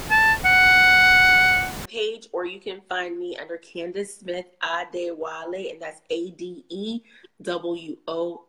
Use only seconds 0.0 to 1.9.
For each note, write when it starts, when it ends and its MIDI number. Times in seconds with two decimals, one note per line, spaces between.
0.11 0.33 81
0.45 1.71 78